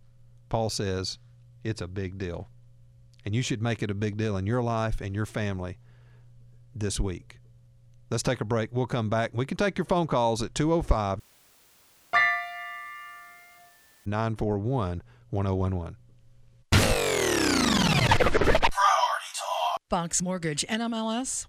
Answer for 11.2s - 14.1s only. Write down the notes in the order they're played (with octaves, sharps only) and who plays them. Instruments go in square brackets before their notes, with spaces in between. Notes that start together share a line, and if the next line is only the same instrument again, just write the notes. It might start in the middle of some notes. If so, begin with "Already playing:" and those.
[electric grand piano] F5 D6 A6 B6 C7